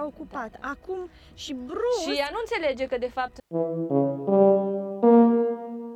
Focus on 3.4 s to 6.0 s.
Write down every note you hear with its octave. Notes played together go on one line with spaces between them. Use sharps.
E3
C#3
G3
A#3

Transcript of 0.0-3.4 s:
da, ocupat. da. Acum și brusc... Și ea nu înțelege că de fapt